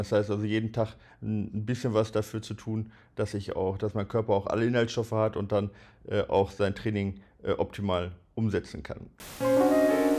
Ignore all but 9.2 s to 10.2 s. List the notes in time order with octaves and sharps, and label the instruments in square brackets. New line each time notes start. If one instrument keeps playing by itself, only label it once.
[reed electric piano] A#2 [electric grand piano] C#4 C6 [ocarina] C5
[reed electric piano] D4 F#4
[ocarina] D#5
[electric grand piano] C#4 A4 A#4
[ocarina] D4